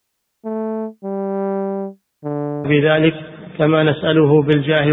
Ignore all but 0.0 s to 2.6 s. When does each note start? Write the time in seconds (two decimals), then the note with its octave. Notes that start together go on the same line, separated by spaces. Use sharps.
0.45 A3
1.04 G3
2.24 D3